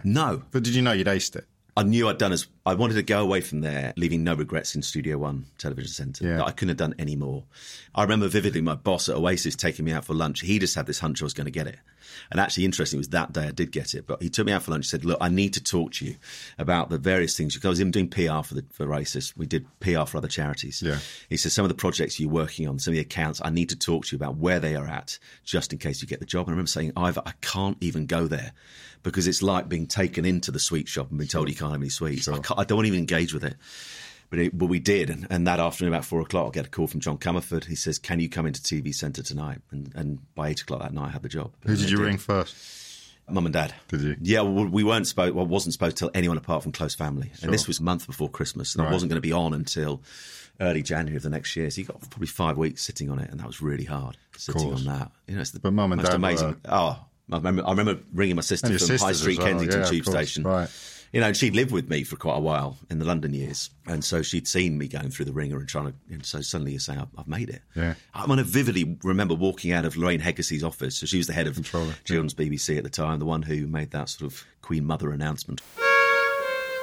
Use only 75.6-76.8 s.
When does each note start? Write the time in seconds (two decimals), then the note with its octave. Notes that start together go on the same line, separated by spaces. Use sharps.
75.79 A#4 C#5
76.40 C5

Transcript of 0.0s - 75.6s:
No. But did you know you'd aced it? I knew I'd done as I wanted to go away from there, leaving no regrets in Studio One Television Centre. Yeah. I couldn't have done any more. I remember vividly my boss at Oasis taking me out for lunch. He just had this hunch I was going to get it. And actually, interesting, it was that day I did get it. But he took me out for lunch. He said, "Look, I need to talk to you about the various things." Because I was even doing PR for the for Oasis. We did PR for other charities. Yeah. He said, "Some of the projects you're working on, some of the accounts, I need to talk to you about where they are at, just in case you get the job." And I remember saying, "Ivor, I can't even go there." Because it's like being taken into the sweet shop and being told you can't have any sweets. I, I don't want to even engage with it. But, it, but we did, and, and that afternoon about four o'clock, I get a call from John Comerford. He says, "Can you come into TV Centre tonight?" And, and by eight o'clock that night, I had the job. Who did you ring first? Mum and Dad. Did you? Yeah, well, we weren't supposed. Well, wasn't supposed to tell anyone apart from close family. Sure. And this was a month before Christmas, and Right. I wasn't going to be on until early January of the next year. So you got probably five weeks sitting on it, and that was really hard sitting on that. You know, it's the But Mum and most Dad amazing. were- Oh, I remember. I remember ringing my sister from High Street well, Kensington yeah, Tube. Station. Right. You know, and she'd lived with me for quite a while in the London years, and so she'd seen me going through the ringer and trying to. And so suddenly you say, "I've, I've made it." Yeah. I mean, I vividly remember walking out of Lorraine Heggessey's office. So she was the head of Controller. Children's BBC at the time, the one who made that sort of Queen Mother announcement